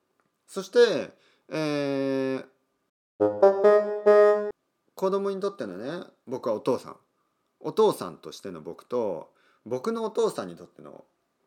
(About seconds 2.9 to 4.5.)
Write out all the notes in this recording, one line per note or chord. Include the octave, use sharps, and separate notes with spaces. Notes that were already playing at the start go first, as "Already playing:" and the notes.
G#2
G3
G#3
G#3